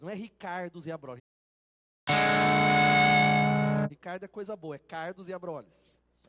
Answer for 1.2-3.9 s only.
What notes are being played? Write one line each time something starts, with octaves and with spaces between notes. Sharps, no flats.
D3 G#3 F#5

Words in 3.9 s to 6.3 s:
Ricardo é coisa boa, é cardos e abrolhos